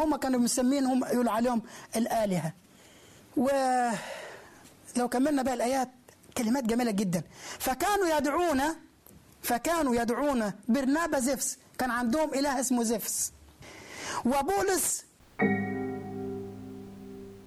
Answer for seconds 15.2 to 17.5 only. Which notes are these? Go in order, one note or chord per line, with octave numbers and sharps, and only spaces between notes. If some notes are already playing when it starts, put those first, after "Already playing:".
G#1 G3 F#5 A#6 C#7